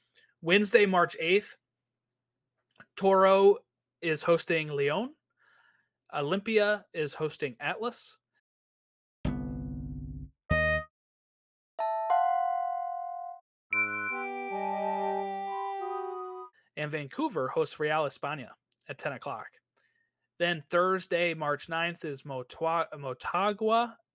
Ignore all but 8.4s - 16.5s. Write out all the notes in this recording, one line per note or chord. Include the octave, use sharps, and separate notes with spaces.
G1 C2 B3
D#2 D#5
E5 A5
F5 F#5 C6
G#2 C6 E6 F#6 D7
B3 G4
G3 D#5 G#5 A5
B5 C6
F#4 B5 D#6